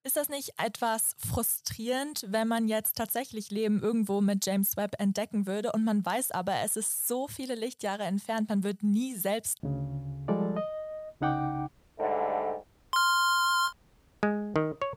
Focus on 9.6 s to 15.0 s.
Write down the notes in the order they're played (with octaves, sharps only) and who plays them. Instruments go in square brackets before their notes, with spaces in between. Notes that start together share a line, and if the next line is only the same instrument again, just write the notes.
[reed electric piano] D2 C#3
F3 G3 G#3 A4 D5
D#5
C2 C#3 D#4 F#5 G5 D6
[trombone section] G#2 D3 G3 A3
[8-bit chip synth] C6 F6
[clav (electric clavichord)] G#3
D#3
C#5